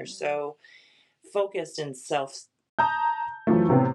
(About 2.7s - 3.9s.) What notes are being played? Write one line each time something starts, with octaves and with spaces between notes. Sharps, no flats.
A5 A#5 D#6 G6
F#2 E3 F3 A3
A2 C3 B3 C4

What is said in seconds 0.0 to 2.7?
mm-hmm. so focused and self